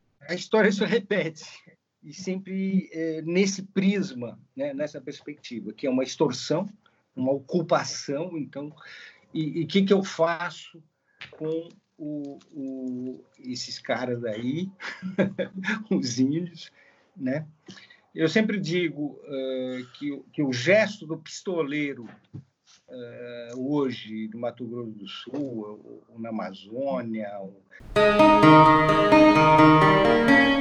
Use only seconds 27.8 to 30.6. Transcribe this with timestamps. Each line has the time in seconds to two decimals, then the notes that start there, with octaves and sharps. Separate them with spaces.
27.96 G#3
28.19 D#4
28.43 D#3
28.66 D#3
28.89 G#3
29.12 D#4
29.35 D#3
29.58 D#3
29.81 G3
30.05 A#3
30.28 C#4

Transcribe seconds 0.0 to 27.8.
a história se repete e sempre é, nesse prisma, né, nessa perspectiva, que é uma extorsão, uma ocupação, então, e o que, que eu faço com o, o, esses caras aí, os índios, né? Eu sempre digo uh, que, que o gesto do pistoleiro uh, hoje no Mato Grosso do Sul, ou, na Amazônia, ou,